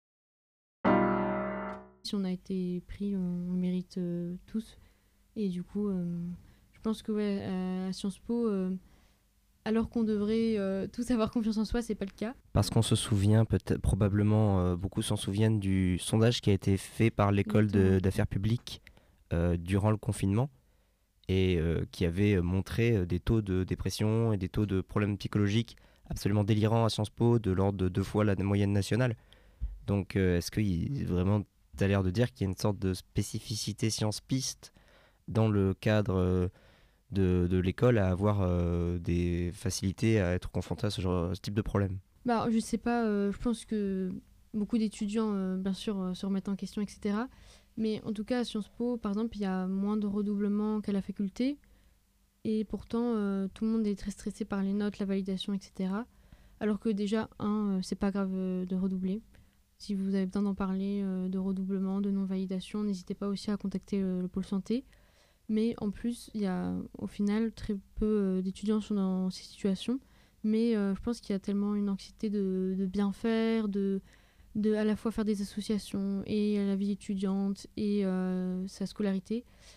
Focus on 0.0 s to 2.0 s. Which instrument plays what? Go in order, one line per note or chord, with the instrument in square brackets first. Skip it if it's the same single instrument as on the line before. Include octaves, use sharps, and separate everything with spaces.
[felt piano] B1 G3 D#4 F4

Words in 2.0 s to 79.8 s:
Si on a été pris, on, mérite euh, tous. Et du coup, euh, je pense que ouais, à Sciences Po, alors qu'on devrait tous avoir confiance en soi, c'est pas le cas. Parce qu'on se souvient, peut-être, probablement beaucoup s'en souviennent du sondage qui a été fait par l'école d'affaires publiques durant le confinement et qui avait montré des taux de dépression et des taux de problèmes psychologiques absolument délirants à Sciences Po, de l'ordre de deux fois la moyenne nationale. Donc, euh, est-ce que vraiment, tu l'air de dire qu'il y a une sorte de spécificité science-piste dans le cadre euh, de, l'école à avoir euh, des facilités à être confronté à ce, genre, ce type de problème? Bah, Je sais pas, je pense que beaucoup d'étudiants, bien sûr, se remettent en question, etc. Mais en tout cas, à Sciences Po, par exemple, il y a moins de redoublement qu'à la faculté. Et pourtant, tout le monde est très stressé par les notes, la validation, etc. Alors que déjà, un, c'est pas grave de redoubler. Si vous avez besoin d'en parler, euh, de redoublement, de non-validation, n'hésitez pas aussi à contacter le, pôle santé. Mais en plus, il y a au final très peu euh, d'étudiants sont dans ces situations. Mais euh, je pense qu'il y a tellement une anxiété de, bien faire, de, de à la fois faire des associations et la vie étudiante et sa scolarité,